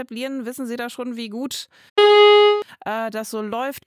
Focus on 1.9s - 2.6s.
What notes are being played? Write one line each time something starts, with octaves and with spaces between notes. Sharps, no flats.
G#4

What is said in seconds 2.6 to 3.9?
äh, das so läuft?